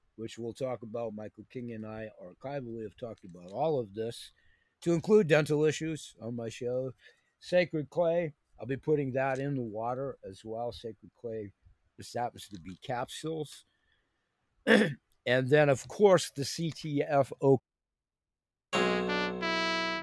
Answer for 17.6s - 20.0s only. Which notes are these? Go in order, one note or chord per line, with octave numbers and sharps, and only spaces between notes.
B1 G#3 C4 C#5
D4
E4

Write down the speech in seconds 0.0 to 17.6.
which we'll talk about. Michael King and I archivally have talked about all of this to include dental issues on my show. Sacred Clay, I'll be putting that in the water as well. Sacred Clay, this happens to be capsules. and then, of course, the CTFO